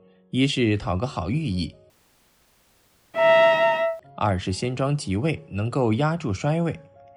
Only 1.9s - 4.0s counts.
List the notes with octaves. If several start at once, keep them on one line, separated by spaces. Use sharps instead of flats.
E5 A#5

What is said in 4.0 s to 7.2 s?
二是先装吉位能够压住衰位，